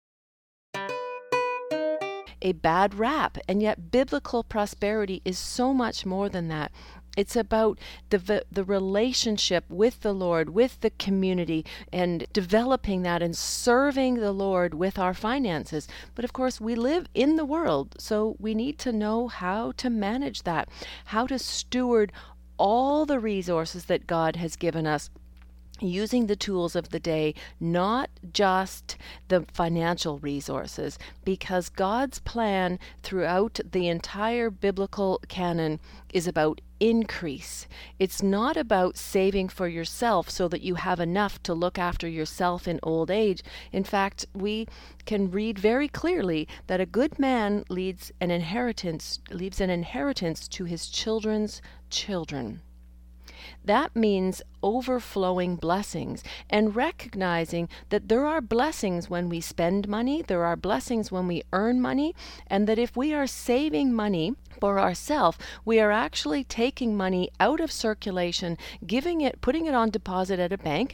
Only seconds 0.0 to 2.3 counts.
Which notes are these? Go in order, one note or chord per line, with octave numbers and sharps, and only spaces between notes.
G3
B4
B4
D#4
G4